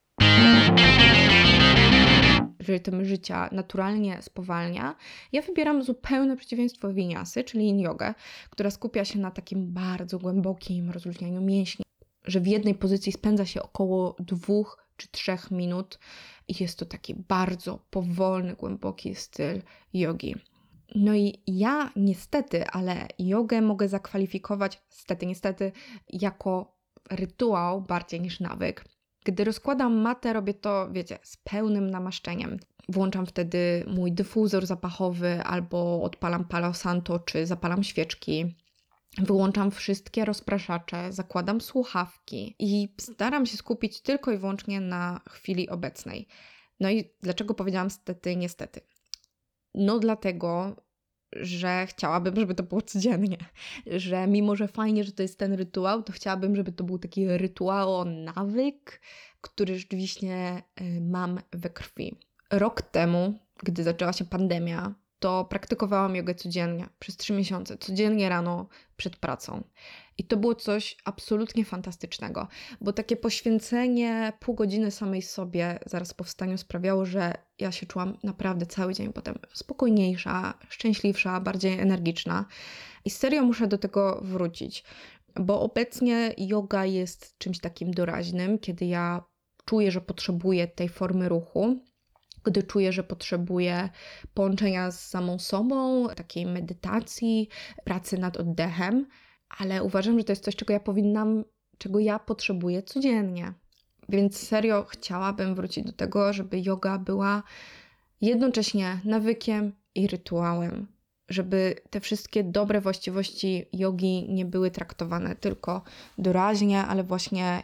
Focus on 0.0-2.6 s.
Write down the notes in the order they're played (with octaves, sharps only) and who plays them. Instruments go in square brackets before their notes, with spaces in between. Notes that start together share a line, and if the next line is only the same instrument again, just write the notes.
[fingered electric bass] G#2 [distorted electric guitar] D#3
[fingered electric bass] A#3
G#2
F3
[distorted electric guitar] A#3
[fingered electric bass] G1 [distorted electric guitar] C4
[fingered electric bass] C3 [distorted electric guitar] A#3
[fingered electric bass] F2 [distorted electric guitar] G#3
[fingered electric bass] F2 [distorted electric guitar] G3
[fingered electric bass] C2 [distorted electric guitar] F3
[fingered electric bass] C3 [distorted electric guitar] D#3
[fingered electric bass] C2 [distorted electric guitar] A#2
[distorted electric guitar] G#2 [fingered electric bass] C3
[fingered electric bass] A#1 [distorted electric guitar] G2
[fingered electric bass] A#1 [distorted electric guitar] G#2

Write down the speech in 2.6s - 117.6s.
rytm życia naturalnie spowalnia, ja wybieram zupełne przeciwieństwo winiasy, czyli in jogę, która skupia się na takim bardzo głębokim rozluźnianiu mięśni, że w jednej pozycji spędza się około dwóch czy trzech minut i jest to taki bardzo powolny, głęboki styl jogi. No i ja niestety, ale jogę mogę zakwalifikować, stety, niestety, jako rytuał bardziej niż nawyk. Gdy rozkładam matę, robię to, wiecie, z pełnym namaszczeniem. Włączam wtedy mój dyfuzor zapachowy albo odpalam Palo Santo czy zapalam świeczki. Wyłączam wszystkie rozpraszacze, zakładam słuchawki i staram się skupić tylko i wyłącznie na chwili obecnej. No i dlaczego powiedziałam stety, niestety? No dlatego, że chciałabym, żeby to było codziennie. Że mimo, że fajnie, że to jest ten rytuał, to chciałabym, żeby to był taki rytuał, nawyk, który rzeczywiście y, mam we krwi. Rok temu, gdy zaczęła się pandemia, to praktykowałam jogę codziennie, przez trzy miesiące, codziennie rano przed pracą. I to było coś absolutnie fantastycznego, bo takie poświęcenie pół godziny samej sobie zaraz po wstaniu sprawiało, że ja się czułam naprawdę cały dzień potem spokojniejsza, szczęśliwsza, bardziej energiczna. I serio muszę do tego wrócić, bo obecnie yoga jest czymś takim doraźnym, kiedy ja czuję, że potrzebuję tej formy ruchu gdy czuję, że potrzebuję połączenia z samą sobą, takiej medytacji, pracy nad oddechem, ale uważam, że to jest coś, czego ja powinnam, czego ja potrzebuję codziennie. Więc serio chciałabym wrócić do tego, żeby yoga była jednocześnie nawykiem i rytuałem. Żeby te wszystkie dobre właściwości jogi nie były traktowane tylko doraźnie, ale właśnie